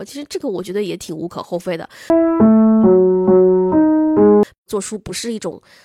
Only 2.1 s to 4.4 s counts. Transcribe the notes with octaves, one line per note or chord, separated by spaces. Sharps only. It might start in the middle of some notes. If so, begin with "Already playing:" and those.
Already playing: E4
A3
F#3
F#3
D#4
G#3